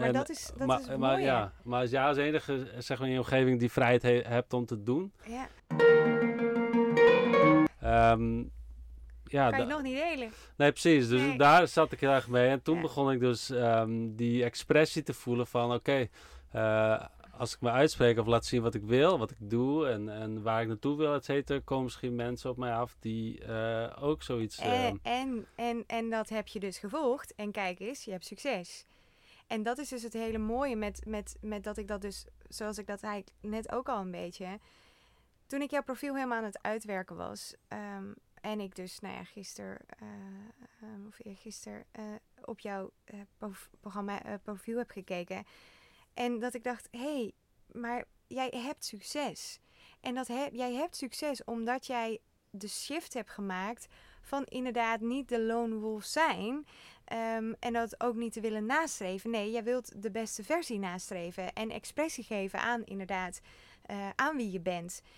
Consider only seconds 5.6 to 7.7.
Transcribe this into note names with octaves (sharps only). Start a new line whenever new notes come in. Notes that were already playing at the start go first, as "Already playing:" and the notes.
D#2
A#4
D#2
A#3
A#3
A#3
A#3
A#3
D#2
A#4
F#2 B4
A#3
C#5
D#3